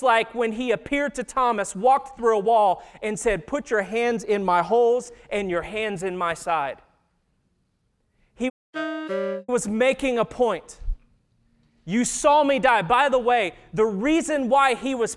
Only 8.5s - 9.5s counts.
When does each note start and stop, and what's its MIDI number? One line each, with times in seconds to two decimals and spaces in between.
8.75 9.06 63
8.75 8.97 76
9.09 9.36 55
9.09 9.37 73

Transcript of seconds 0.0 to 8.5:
like when he appeared to Thomas, walked through a wall, and said, Put your hands in my holes and your hands in my side. He